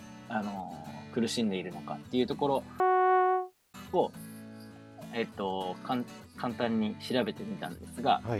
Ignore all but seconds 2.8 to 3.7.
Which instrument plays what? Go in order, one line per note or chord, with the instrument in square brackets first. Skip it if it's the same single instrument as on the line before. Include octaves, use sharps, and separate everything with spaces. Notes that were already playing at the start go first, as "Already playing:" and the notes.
Already playing: [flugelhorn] F#4